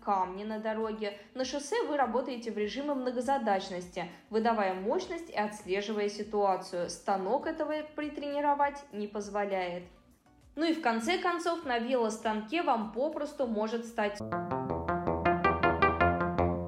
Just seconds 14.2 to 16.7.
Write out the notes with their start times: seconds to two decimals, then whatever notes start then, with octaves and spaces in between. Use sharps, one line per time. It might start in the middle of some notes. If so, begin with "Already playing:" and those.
Already playing: A2
14.32 F3
14.51 C3
14.70 E2
14.88 F3
15.07 E2
15.25 F3 F4
15.44 E2 G4
15.63 E2 F4
15.82 E2 G4
16.01 F2 F4
16.21 F3
16.38 F2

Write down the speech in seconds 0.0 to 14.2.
камни на дороге. На шоссе вы работаете в режиме многозадачности, выдавая мощность и отслеживая ситуацию. Станок этого притренировать не позволяет. Ну и в конце концов на велостанке вам попросту может стать